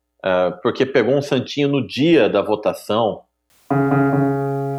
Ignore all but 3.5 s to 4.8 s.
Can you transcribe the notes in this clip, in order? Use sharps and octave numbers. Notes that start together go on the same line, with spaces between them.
C#3
C#3
C#3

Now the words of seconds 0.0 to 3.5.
uh, porque pegou um santinho no dia da votação,